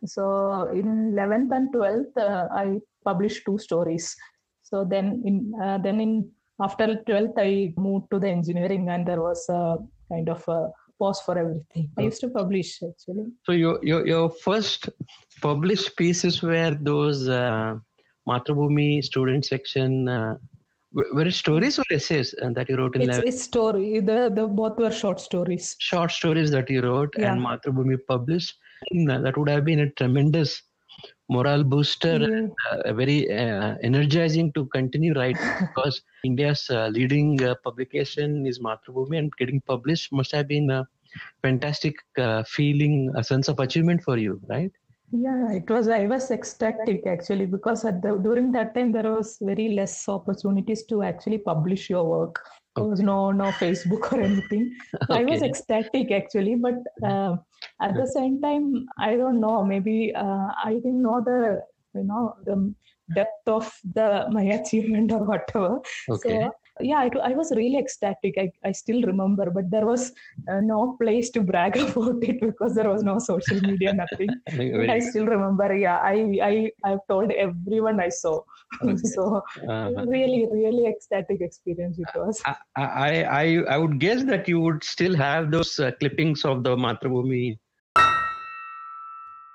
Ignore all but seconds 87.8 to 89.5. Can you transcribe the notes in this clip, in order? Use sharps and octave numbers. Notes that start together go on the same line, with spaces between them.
E6 A#6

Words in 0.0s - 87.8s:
so in 11th and 12th uh, i published two stories so then in uh, then in after 12th i moved to the engineering and there was a kind of a pause for everything. I used to publish actually. So your your, your first published pieces were those uh, Mathrubhumi student section. Uh, were it stories or essays uh, that you wrote in? It's, it's story. The the both were short stories. Short stories that you wrote yeah. and Mathrubhumi published. That would have been a tremendous moral booster, uh, very uh, energizing to continue writing because India's uh, leading uh, publication is Mathrubhumi and getting published must have been a fantastic uh, feeling, a sense of achievement for you, right? Yeah, it was. I was ecstatic actually because at the, during that time there was very less opportunities to actually publish your work. There was no no Facebook or anything. okay. I was ecstatic actually, but uh, at the same time, I don't know. Maybe uh, I didn't know the you know the depth of the my achievement or whatever. Okay. So yeah, it, I was really ecstatic. I, I still remember, but there was uh, no place to brag about it because there was no social media, nothing. I still remember. Yeah, I I I've told everyone I saw. Okay. so uh-huh. really, really ecstatic experience it was. I, I I I would guess that you would still have those uh, clippings of the Mathrubhumi